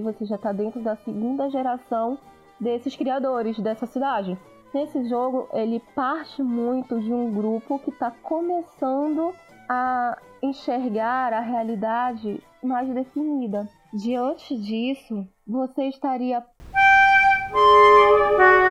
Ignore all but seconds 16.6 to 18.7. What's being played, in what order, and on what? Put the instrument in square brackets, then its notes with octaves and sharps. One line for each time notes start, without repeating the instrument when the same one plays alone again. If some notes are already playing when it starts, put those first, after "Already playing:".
[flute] G5
[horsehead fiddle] G#4 D5 [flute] C6
[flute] F#4